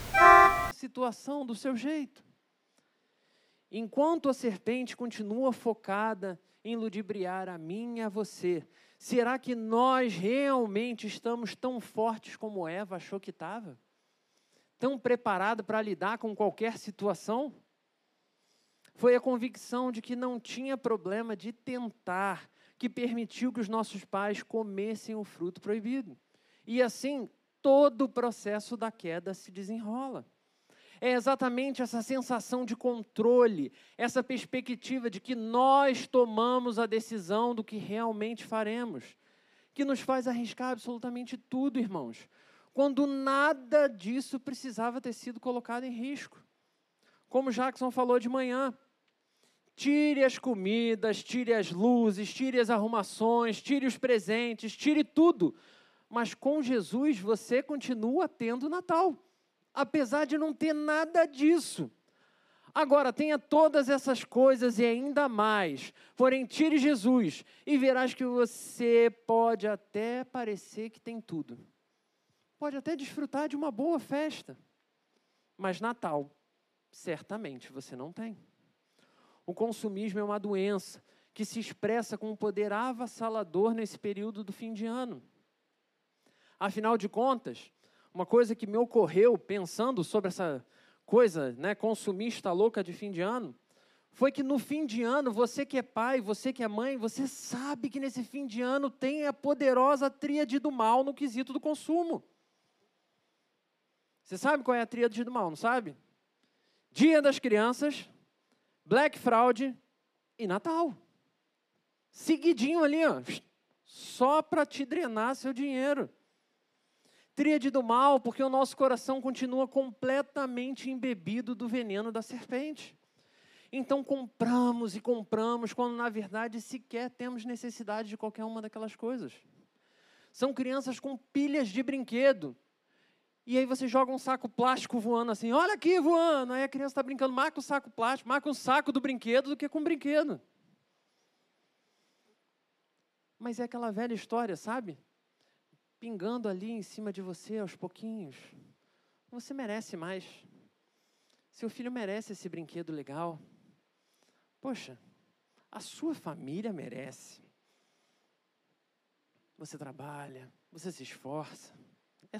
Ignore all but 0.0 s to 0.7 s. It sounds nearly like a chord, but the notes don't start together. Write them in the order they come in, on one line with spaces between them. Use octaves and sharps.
G5 E5 F4 G4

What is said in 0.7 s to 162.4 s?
situação do seu jeito. Enquanto a serpente continua focada em ludibriar a mim e a você, será que nós realmente estamos tão fortes como Eva achou que estava? Tão preparado para lidar com qualquer situação? Foi a convicção de que não tinha problema de tentar que permitiu que os nossos pais comessem o fruto proibido. E assim, todo o processo da queda se desenrola. É exatamente essa sensação de controle, essa perspectiva de que nós tomamos a decisão do que realmente faremos, que nos faz arriscar absolutamente tudo, irmãos, quando nada disso precisava ter sido colocado em risco. Como Jackson falou de manhã, tire as comidas, tire as luzes, tire as arrumações, tire os presentes, tire tudo, mas com Jesus você continua tendo Natal apesar de não ter nada disso. Agora, tenha todas essas coisas e ainda mais, porém, tire Jesus e verás que você pode até parecer que tem tudo. Pode até desfrutar de uma boa festa, mas Natal, certamente você não tem. O consumismo é uma doença que se expressa com um poder avassalador nesse período do fim de ano. Afinal de contas, uma coisa que me ocorreu pensando sobre essa coisa né, consumista louca de fim de ano, foi que no fim de ano, você que é pai, você que é mãe, você sabe que nesse fim de ano tem a poderosa tríade do mal no quesito do consumo. Você sabe qual é a tríade do mal, não sabe? Dia das Crianças, Black Fraud e Natal. Seguidinho ali, ó, só para te drenar seu dinheiro. Tríade do mal, porque o nosso coração continua completamente embebido do veneno da serpente. Então compramos e compramos, quando na verdade sequer temos necessidade de qualquer uma daquelas coisas. São crianças com pilhas de brinquedo. E aí você joga um saco plástico voando assim, olha aqui voando. Aí a criança está brincando, marca o saco plástico, marca o saco do brinquedo do que com o brinquedo. Mas é aquela velha história, sabe? Pingando ali em cima de você aos pouquinhos. Você merece mais. Seu filho merece esse brinquedo legal. Poxa, a sua família merece. Você trabalha, você se esforça. É